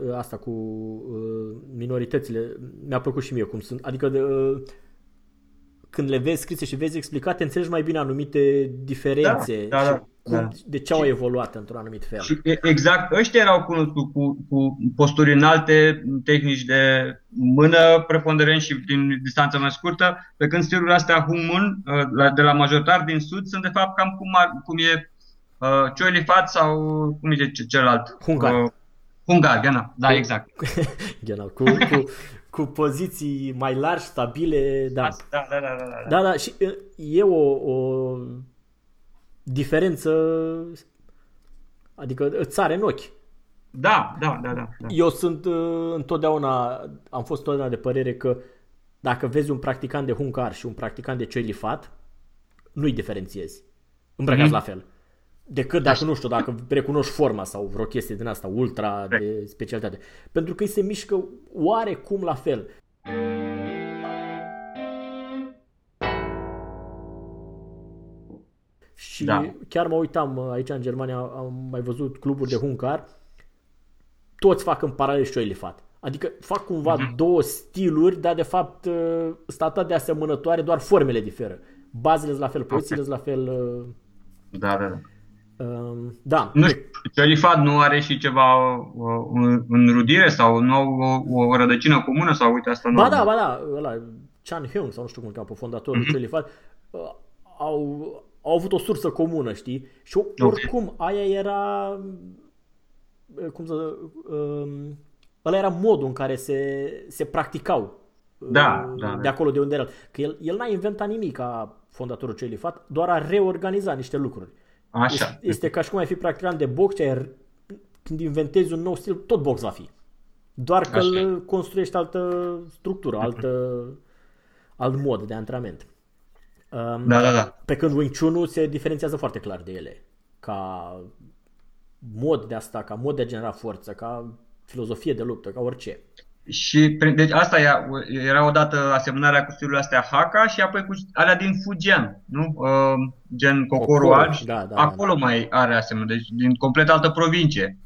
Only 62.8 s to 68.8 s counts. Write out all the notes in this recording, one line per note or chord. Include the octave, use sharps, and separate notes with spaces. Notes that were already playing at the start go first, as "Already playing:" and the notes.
G2 A3 A#4 G5 A6
E3 G4
E5 F#5 D6
C4 D#5
A1 F#2 E3 F#4 E5 F#5